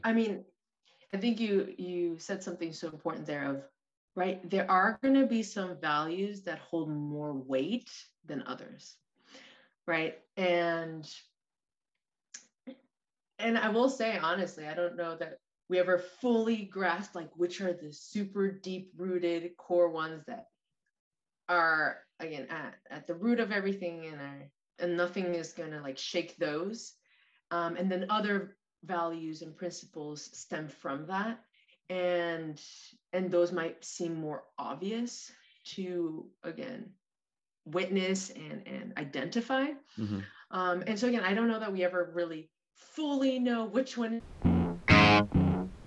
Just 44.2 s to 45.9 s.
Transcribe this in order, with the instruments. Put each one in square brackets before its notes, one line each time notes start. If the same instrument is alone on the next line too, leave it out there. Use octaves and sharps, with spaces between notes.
[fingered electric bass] F2 F3 A#3 C#4
[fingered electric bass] F2 D#3 F#3 C#4 [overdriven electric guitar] G#2
[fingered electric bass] F2 D#3 F#3 C#4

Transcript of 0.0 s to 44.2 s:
I mean i think you you said something so important there of right there are going to be some values that hold more weight than others right? And and i will say honestly i don't know that we ever fully grasp like which are the super deep rooted core ones that are again at, at the root of everything and are and nothing is going to like shake those. Um, and then other values and principles stem from that and and those might seem more obvious to again witness and and identify mm-hmm. um, and so again i don't know that we ever really fully know which one